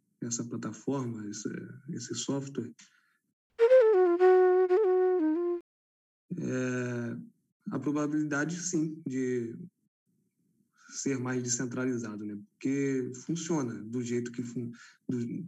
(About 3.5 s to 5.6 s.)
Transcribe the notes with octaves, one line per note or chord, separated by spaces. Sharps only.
A#4
C5
A4
F#4
F4
F#4
F#4
A4
F#4
D#4
F4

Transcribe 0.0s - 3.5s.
essa plataforma, esse, esse software,